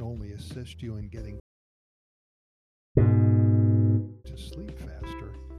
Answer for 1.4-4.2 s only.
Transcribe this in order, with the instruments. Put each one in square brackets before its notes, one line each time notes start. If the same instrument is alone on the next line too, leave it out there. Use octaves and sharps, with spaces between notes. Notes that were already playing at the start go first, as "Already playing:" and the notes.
[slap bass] G#2 B2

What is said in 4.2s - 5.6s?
to sleep faster,